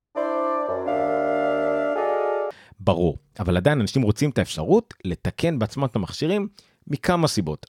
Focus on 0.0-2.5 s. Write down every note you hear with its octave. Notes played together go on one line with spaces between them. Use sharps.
D4 E4 C5 D5
F#2
D#2 D4 E5 F5
F#4 G#4 A4 D5 D#5 F5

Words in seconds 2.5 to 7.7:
ברור. אבל עדיין אנשים רוצים את האפשרות לתקן בעצמם את המכשירים מכמה סיבות.